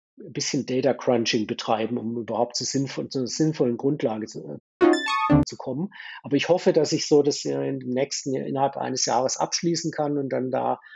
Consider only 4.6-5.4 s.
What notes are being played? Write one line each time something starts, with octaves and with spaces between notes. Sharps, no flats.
C#4 D#4 F4 F#4
A6
A5 C#6 D#6
D#2 D3 C4 D4